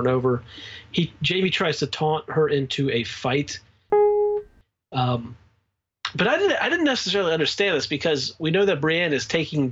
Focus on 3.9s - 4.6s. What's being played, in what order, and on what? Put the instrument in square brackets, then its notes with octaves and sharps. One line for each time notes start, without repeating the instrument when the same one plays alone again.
[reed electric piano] G#4